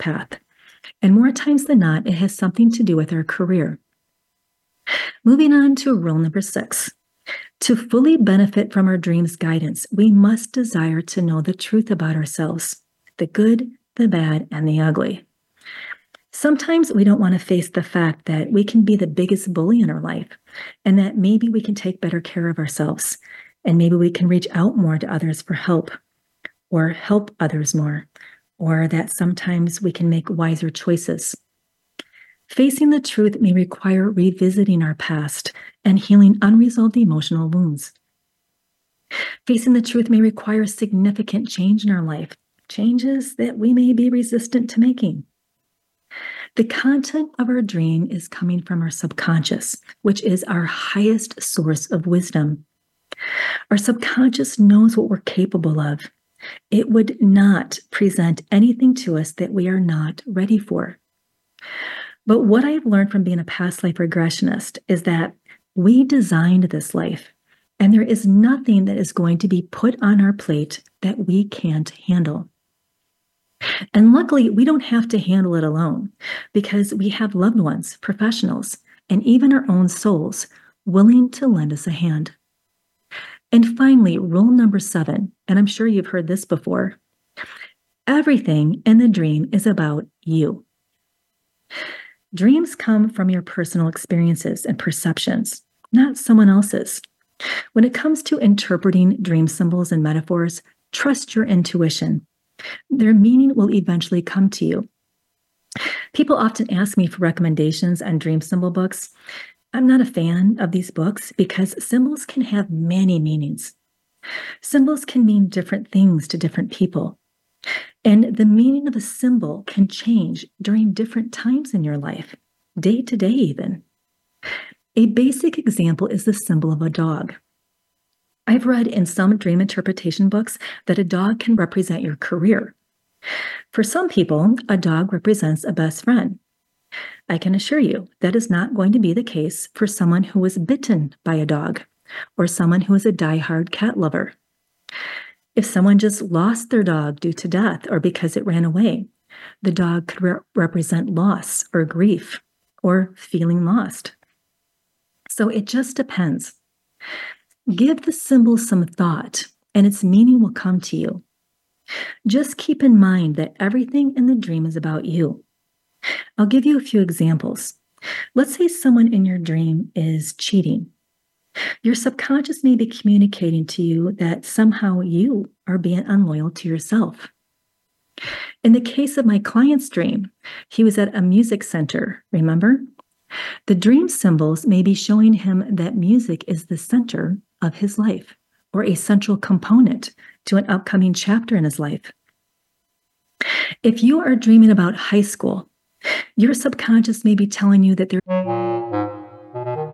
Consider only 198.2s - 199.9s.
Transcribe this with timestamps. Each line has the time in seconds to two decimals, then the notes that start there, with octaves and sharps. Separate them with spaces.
198.29 F#3
198.45 A#2
198.92 G#2
199.54 B2
199.65 B2
199.76 D#3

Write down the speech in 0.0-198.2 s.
path. And more times than not, it has something to do with our career. Moving on to rule number six. To fully benefit from our dreams guidance, we must desire to know the truth about ourselves the good, the bad, and the ugly. Sometimes we don't want to face the fact that we can be the biggest bully in our life and that maybe we can take better care of ourselves and maybe we can reach out more to others for help or help others more or that sometimes we can make wiser choices. Facing the truth may require revisiting our past and healing unresolved emotional wounds. Facing the truth may require significant change in our life, changes that we may be resistant to making. The content of our dream is coming from our subconscious, which is our highest source of wisdom. Our subconscious knows what we're capable of it would not present anything to us that we are not ready for. But what I've learned from being a past life regressionist is that we designed this life, and there is nothing that is going to be put on our plate that we can't handle. And luckily, we don't have to handle it alone because we have loved ones, professionals, and even our own souls willing to lend us a hand. And finally, rule number seven, and I'm sure you've heard this before everything in the dream is about you. Dreams come from your personal experiences and perceptions, not someone else's. When it comes to interpreting dream symbols and metaphors, trust your intuition. Their meaning will eventually come to you. People often ask me for recommendations on dream symbol books, I'm not a fan of these books because symbols can have many meanings. Symbols can mean different things to different people. And the meaning of a symbol can change during different times in your life, day to day, even. A basic example is the symbol of a dog. I've read in some dream interpretation books that a dog can represent your career. For some people, a dog represents a best friend. I can assure you that is not going to be the case for someone who was bitten by a dog or someone who is a die-hard cat lover. If someone just lost their dog due to death or because it ran away, the dog could re- represent loss or grief or feeling lost. So it just depends. Give the symbol some thought and its meaning will come to you. Just keep in mind that everything in the dream is about you. I'll give you a few examples. Let's say someone in your dream is cheating your subconscious may be communicating to you that somehow you are being unloyal to yourself. In the case of my client's dream, he was at a music center, remember? The dream symbols may be showing him that music is the center of his life or a central component to an upcoming chapter in his life. If you are dreaming about high school, your subconscious may be telling you that there